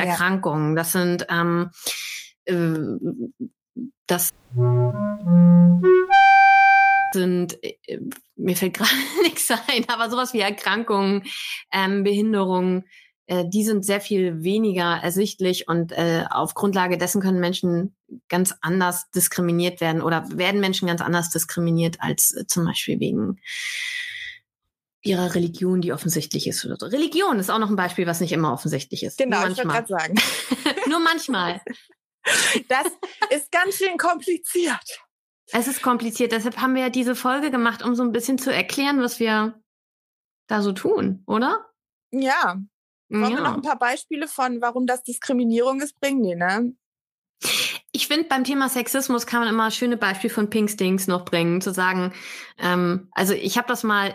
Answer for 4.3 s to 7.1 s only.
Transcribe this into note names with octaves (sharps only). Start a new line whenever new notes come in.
B2
G#3
F3
F#4
G5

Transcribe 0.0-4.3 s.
Erkrankungen, das sind ähm, äh, das